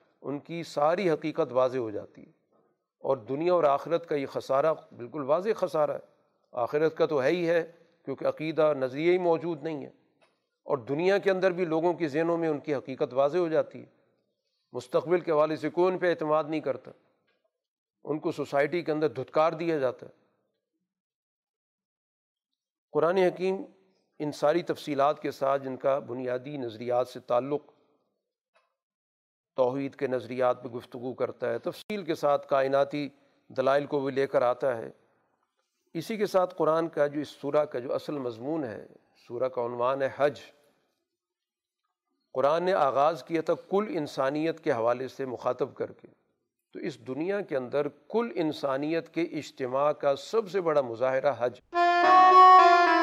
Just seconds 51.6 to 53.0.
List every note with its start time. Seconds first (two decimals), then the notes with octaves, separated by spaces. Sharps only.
51.75 F4
52.03 D#4 F#4
52.31 F#4
52.58 F4
52.86 E4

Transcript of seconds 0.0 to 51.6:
ان کی ساری حقیقت واضح ہو جاتی ہے۔ اور دنیا اور آخرت کا یہ خسارہ بالکل واضح خسارہ ہے۔ آخرت کا تو ہے ہی ہے، کیونکہ عقیدہ نظریہ ہی موجود نہیں ہے۔ اور دنیا کے اندر بھی لوگوں کے ذہنوں میں ان کی حقیقت واضح ہو جاتی ہے۔ مستقبل کے حوالے سے کوئی ان پہ اعتماد نہیں کرتا۔ ان کو سوسائٹی کے اندر دھتکار دیا جاتا ہے۔ قرآن حکیم ان ساری تفصیلات کے ساتھ جن کا بنیادی نظریات سے تعلق توحید کے نظریات پہ گفتگو کرتا ہے، تفصیل کے ساتھ کائناتی دلائل کو بھی لے کر آتا ہے۔ اسی کے ساتھ قرآن کا جو اس سورہ کا جو اصل مضمون ہے، سورہ کا عنوان ہے حج۔ قرآن نے آغاز کیا تھا کل انسانیت کے حوالے سے مخاطب کر کے۔ تو اس دنیا کے اندر کل انسانیت کے اجتماع کا سب سے بڑا مظاہرہ حج